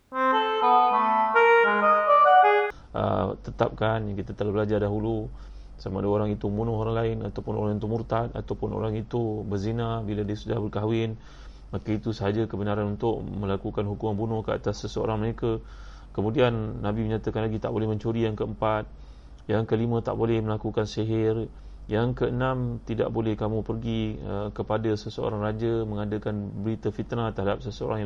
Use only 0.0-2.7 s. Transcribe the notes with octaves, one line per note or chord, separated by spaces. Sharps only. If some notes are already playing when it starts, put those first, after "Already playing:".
C4
A4
B3
A3
A#4
G#3
D#5
D5
F#5
G#4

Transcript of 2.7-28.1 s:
uh, tetapkan yang kita telah belajar dahulu sama ada orang itu membunuh orang lain ataupun orang itu murtad ataupun orang itu berzina bila dia sudah berkahwin. Maka itu sahaja kebenaran untuk melakukan hukuman bunuh ke atas seseorang mereka. Kemudian Nabi menyatakan lagi tak boleh mencuri yang keempat. Yang kelima tak boleh melakukan sihir. Yang keenam tidak boleh kamu pergi uh, kepada seseorang raja mengadakan berita fitnah terhadap seseorang